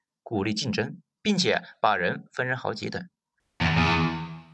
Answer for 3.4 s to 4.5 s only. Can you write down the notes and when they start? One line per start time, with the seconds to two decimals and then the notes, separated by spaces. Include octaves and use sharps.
3.61 E2
3.77 E2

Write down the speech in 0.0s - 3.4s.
鼓励竞争，并且把人分成好几等，